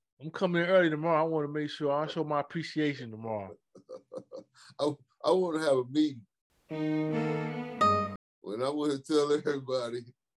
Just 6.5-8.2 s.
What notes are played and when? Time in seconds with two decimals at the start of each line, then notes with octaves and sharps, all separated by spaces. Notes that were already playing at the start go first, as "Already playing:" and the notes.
6.72 D#3 D#4
7.11 A#3 B3 A4
7.46 B3
7.81 G2 G#3 D#5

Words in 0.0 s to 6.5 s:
I'm coming in early tomorrow. I want to make sure I show my appreciation tomorrow. I, I want to have a meeting